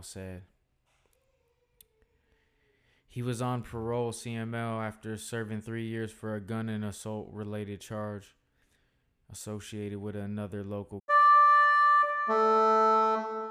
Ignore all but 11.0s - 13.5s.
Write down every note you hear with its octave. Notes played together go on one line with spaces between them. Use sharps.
D5
A3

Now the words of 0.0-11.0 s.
said. He was on parole CML after serving three years for a gun and assault related charge associated with another local